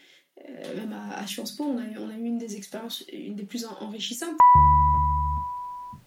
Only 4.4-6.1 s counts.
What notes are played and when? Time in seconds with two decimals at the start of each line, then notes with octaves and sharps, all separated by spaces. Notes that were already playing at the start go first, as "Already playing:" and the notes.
Already playing: B5
4.55 D2
4.97 D2